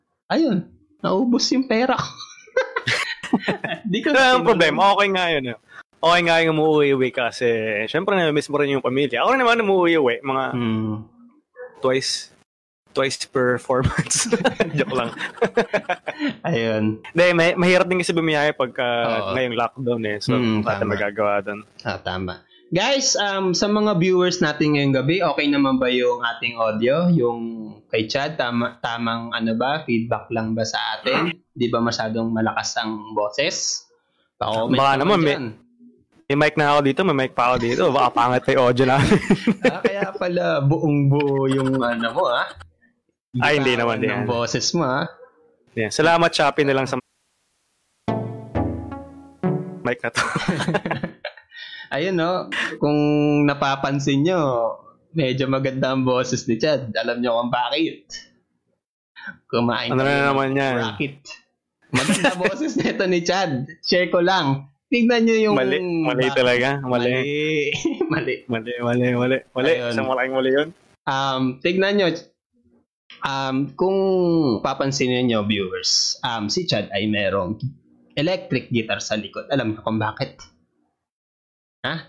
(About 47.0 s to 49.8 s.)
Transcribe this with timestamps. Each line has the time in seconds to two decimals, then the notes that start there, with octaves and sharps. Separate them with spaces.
48.08 A#2 C#3 F3 G3 A3
48.55 E2 G#2 E3 B3 C#4 D4
48.92 C#4
49.43 D3 E3 F#3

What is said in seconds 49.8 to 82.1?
mic na to. Ayun, no? Kung napapansin nyo, medyo maganda ang boses ni Chad. Alam nyo kung bakit. Kumain Ano na naman yan? Rocket. Maganda boses nito ni Chad. Share ko lang. tignan nyo yung... Mali, mali talaga. Mali. Mali. Mali, mali, mali. Mali, Ayun. isang malaking mali yun. Um, tignan nyo, um, kung papansinin nyo, viewers, um, si Chad ay merong electric guitar sa likod. Alam niyo kung bakit? Ha?